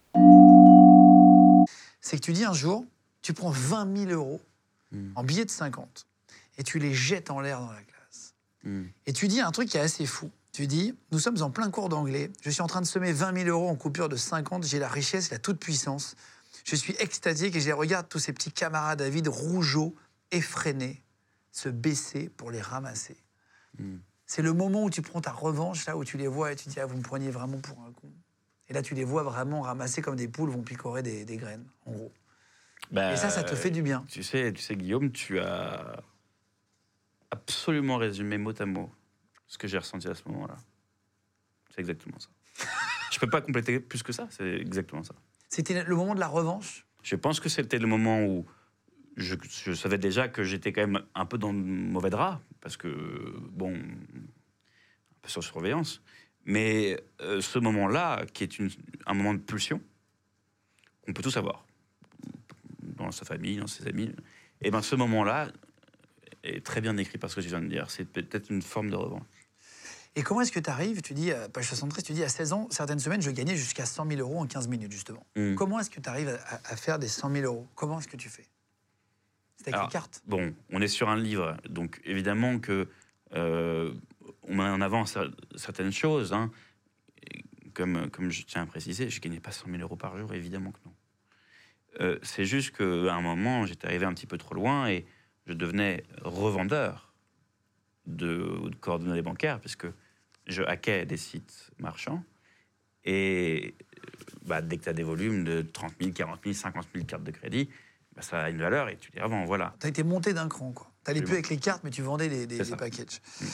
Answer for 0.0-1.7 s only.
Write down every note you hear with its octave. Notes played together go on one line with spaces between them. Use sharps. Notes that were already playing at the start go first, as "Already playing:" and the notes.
F#3 B3 D4 F5
F#5
F5
F#5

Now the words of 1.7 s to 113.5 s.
C'est que tu dis un jour, tu prends 20 000 euros Mm. en billets de 50 et tu les jettes en l'air dans la classe. Et tu dis un truc qui est assez fou. Tu dis, nous sommes en plein cours d'anglais, je suis en train de semer 20 000 euros en coupure de 50, j'ai la richesse, la toute-puissance. Je suis extasié et je les regarde, tous ces petits camarades à vide, rougeaux, effrénés, se baisser pour les ramasser. Mm. C'est le moment où tu prends ta revanche, là où tu les vois et tu dis, ah, vous me preniez vraiment pour un con. Et là, tu les vois vraiment ramasser comme des poules vont picorer des, des graines, en gros. Bah, Et ça, ça te fait du bien. Tu sais, tu sais, Guillaume, tu as absolument résumé mot à mot ce que j'ai ressenti à ce moment-là. C'est exactement ça. je peux pas compléter plus que ça, c'est exactement ça. C'était le moment de la revanche? Je pense que c'était le moment où je, je savais déjà que j'étais quand même un peu dans le mauvais drap, parce que, bon, un peu sur surveillance. Mais euh, ce moment-là, qui est une- un moment de pulsion, on peut tous avoir, dans sa famille, dans ses amis, et ben ce moment-là est très bien écrit par ce que tu viens de dire. C'est peut-être une forme de revanche. Et comment est-ce que tu arrives Tu dis, euh, page 73, tu dis à 16 ans, certaines semaines, je gagnais jusqu'à 100 000 euros en 15 minutes, justement. Mm. Comment est-ce que tu arrives à, à faire des 100 000 euros? Comment est-ce que tu fais? C'est avec Alors, les cartes. Bon, on est sur un livre, donc évidemment que euh, on met en avant cer- certaines choses. hein. Comme, comme je tiens à préciser, je gagnais pas 100 000 euros par jour, évidemment que non. Euh, c'est juste qu'à un moment, j'étais arrivé un petit peu trop loin et je devenais revendeur de, de coordonnées bancaires, puisque je hackais des sites marchands. Et bah, dès que tu as des volumes de 30 000, 40 000, 50 000 cartes de crédit, bah, ça a une valeur et tu les revends. Voilà. Tu as été monté d'un cran, quoi. Tu n'allais plus avec les cartes, mais tu vendais des, des, des packages.